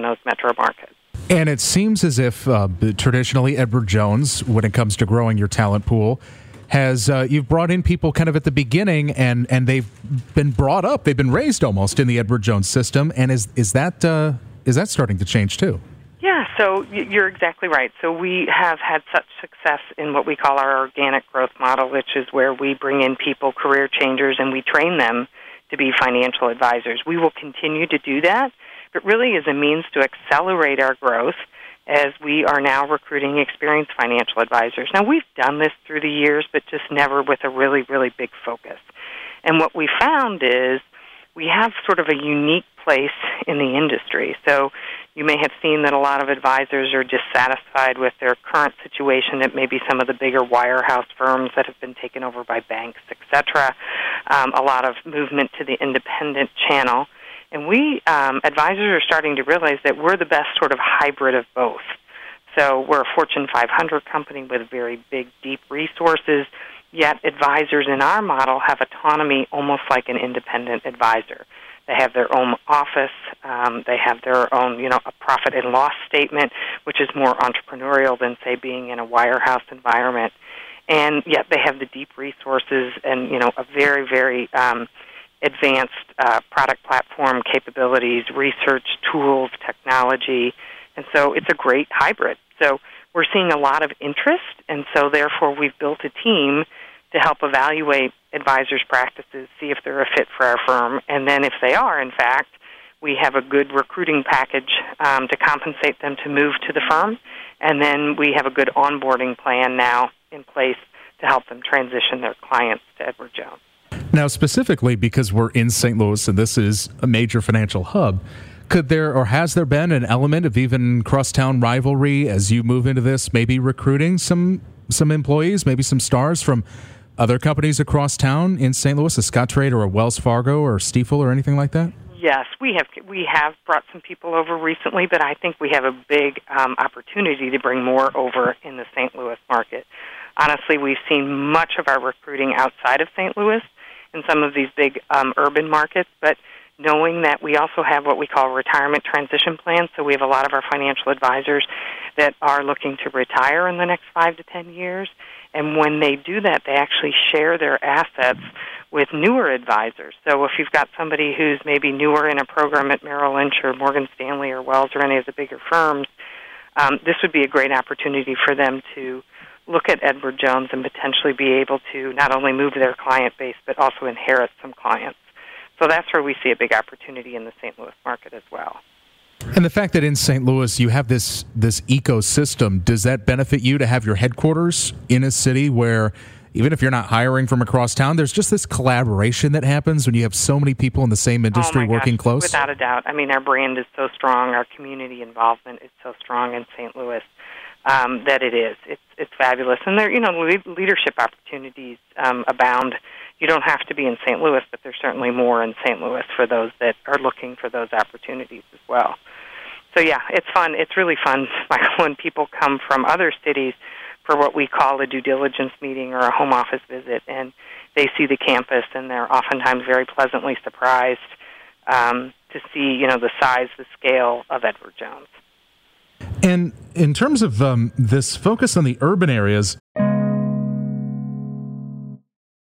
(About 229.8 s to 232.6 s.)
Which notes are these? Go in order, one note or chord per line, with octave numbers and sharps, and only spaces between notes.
C#3 G#3 B3 D#5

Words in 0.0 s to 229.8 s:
those metro markets. And it seems as if uh, traditionally Edward Jones, when it comes to growing your talent pool, has uh, you've brought in people kind of at the beginning, and and they've been brought up, they've been raised almost in the Edward Jones system. And is is that uh, is that starting to change too? Yeah, so you're exactly right. So we have had such success in what we call our organic growth model, which is where we bring in people, career changers, and we train them to be financial advisors. We will continue to do that but really is a means to accelerate our growth as we are now recruiting experienced financial advisors. Now, we've done this through the years, but just never with a really, really big focus. And what we found is we have sort of a unique place in the industry. So you may have seen that a lot of advisors are dissatisfied with their current situation at maybe some of the bigger wirehouse firms that have been taken over by banks, etc. Um, a lot of movement to the independent channel. And we um, advisors are starting to realize that we're the best sort of hybrid of both. So we're a Fortune 500 company with very big, deep resources. Yet advisors in our model have autonomy, almost like an independent advisor. They have their own office. Um, they have their own, you know, a profit and loss statement, which is more entrepreneurial than, say, being in a wirehouse environment. And yet they have the deep resources and, you know, a very, very um, advanced uh, product platform capabilities, research tools, technology, and so it's a great hybrid. So we're seeing a lot of interest, and so therefore we've built a team to help evaluate advisors' practices, see if they're a fit for our firm, and then if they are, in fact, we have a good recruiting package um, to compensate them to move to the firm, and then we have a good onboarding plan now in place to help them transition their clients to Edward Jones. Now, specifically because we're in St. Louis and this is a major financial hub, could there or has there been an element of even crosstown rivalry as you move into this, maybe recruiting some some employees, maybe some stars from other companies across town in St. Louis, a Scottrade or a Wells Fargo or Stifel or anything like that? Yes, we have we have brought some people over recently, but I think we have a big um, opportunity to bring more over in the St. Louis market. Honestly, we've seen much of our recruiting outside of St. Louis in some of these big um, urban markets, but knowing that we also have what we call retirement transition plans. So we have a lot of our financial advisors that are looking to retire in the next five to ten years. And when they do that, they actually share their assets with newer advisors. So if you've got somebody who's maybe newer in a program at Merrill Lynch or Morgan Stanley or Wells or any of the bigger firms, um, this would be a great opportunity for them to look at Edward Jones and potentially be able to not only move their client base but also inherit some clients. So that's where we see a big opportunity in the St. Louis market as well. And the fact that in St. Louis you have this this ecosystem, does that benefit you to have your headquarters in a city where even if you're not hiring from across town, there's just this collaboration that happens when you have so many people in the same industry oh working gosh, close? Without a doubt. I mean, our brand is so strong, our community involvement is so strong in St. Louis um, that it is. It's it's fabulous, and there you know le- leadership opportunities um, abound. You don't have to be in St. Louis, but there's certainly more in St. Louis for those that are looking for those opportunities as well. So yeah, it's fun. It's really fun, Michael, when people come from other cities for what we call a due diligence meeting or a home office visit, and they see the campus, and they're oftentimes very pleasantly surprised um, to see you know the size, the scale of Edward Jones. And in terms of um, this focus on the urban areas,